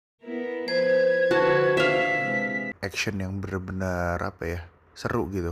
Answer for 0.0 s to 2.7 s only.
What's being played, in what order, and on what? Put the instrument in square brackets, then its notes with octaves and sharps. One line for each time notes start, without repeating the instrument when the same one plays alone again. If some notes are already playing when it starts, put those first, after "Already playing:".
[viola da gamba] B3 E4 A#4
[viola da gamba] F3 B4 [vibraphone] C5 [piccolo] G#6
[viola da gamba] D3 F3 B4 [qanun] F#4 A5
[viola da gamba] D4 [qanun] E5 F5 [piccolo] B6
[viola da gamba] C3 E3 G#3